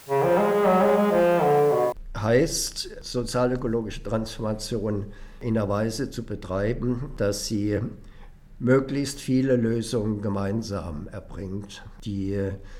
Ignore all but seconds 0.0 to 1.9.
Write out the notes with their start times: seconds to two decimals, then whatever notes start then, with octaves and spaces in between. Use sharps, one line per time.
0.09 C#3
0.23 F3
0.38 G#3
0.52 G#3
0.67 F#3
0.82 G#3
0.97 G#3
1.11 F3
1.41 D3
1.71 B2